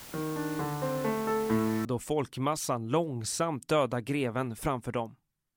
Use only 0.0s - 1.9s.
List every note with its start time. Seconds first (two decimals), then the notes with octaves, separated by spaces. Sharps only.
0.14 D#3
0.36 D4
0.59 D3
0.82 C4
1.04 A3
1.27 A4
1.50 A2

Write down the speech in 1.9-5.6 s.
då folkmassan långsamt döda greven framför dem?